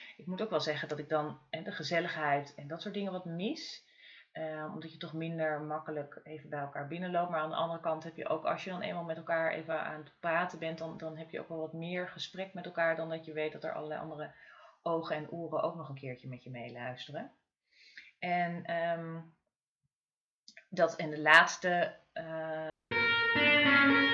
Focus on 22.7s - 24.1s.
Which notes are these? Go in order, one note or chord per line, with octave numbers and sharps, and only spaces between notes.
A#4
D4
C#4
A#4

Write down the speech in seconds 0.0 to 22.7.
Ik moet ook wel zeggen dat ik dan en de gezelligheid en dat soort dingen wat mis. Uh, omdat je toch minder makkelijk even bij elkaar binnenloopt. Maar aan de andere kant heb je ook, als je dan eenmaal met elkaar even aan het praten bent, dan, dan heb je ook wel wat meer gesprek met elkaar dan dat je weet dat er allerlei andere ogen en oren ook nog een keertje met je meeluisteren. En um, dat en de laatste, uh,